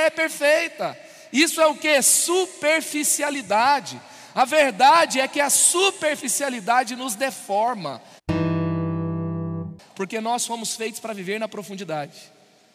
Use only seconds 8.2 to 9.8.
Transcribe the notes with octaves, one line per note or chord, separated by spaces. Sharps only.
G2 E3 D#4